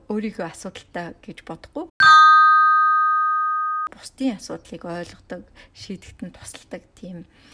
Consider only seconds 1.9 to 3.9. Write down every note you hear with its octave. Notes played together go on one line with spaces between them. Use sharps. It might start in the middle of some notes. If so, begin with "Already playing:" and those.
D#6 G6